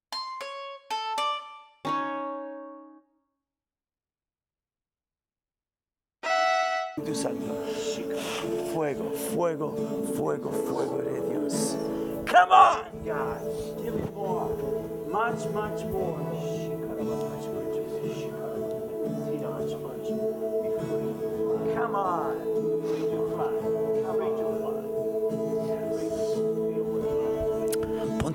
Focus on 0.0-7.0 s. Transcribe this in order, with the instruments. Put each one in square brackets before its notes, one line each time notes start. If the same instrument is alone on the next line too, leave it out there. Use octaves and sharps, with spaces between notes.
[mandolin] C6
C#5
A4
D5
[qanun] C#4 D#4 C#5
[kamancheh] E5 F#5